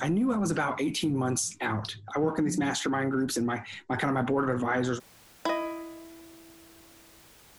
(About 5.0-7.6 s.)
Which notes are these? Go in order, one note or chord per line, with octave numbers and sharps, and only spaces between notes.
E4 D#5